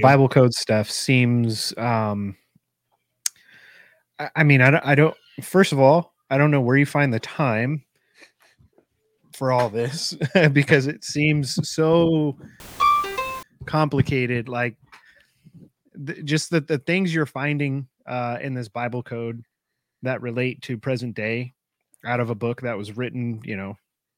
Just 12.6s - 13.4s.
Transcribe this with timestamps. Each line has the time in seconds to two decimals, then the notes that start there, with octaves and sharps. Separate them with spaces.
12.80 C#6 D6
13.04 G4
13.18 C5